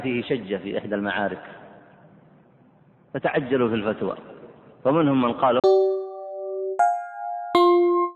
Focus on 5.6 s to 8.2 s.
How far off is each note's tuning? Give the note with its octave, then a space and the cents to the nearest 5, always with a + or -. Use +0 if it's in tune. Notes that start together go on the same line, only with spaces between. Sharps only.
G4 -45 D5 +0
F5 +15 G#5 -35
F4 +0 C6 +25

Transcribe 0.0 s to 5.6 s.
فيه شجة في إحدى المعارك فتعجلوا في الفتوى فمنهم من قال له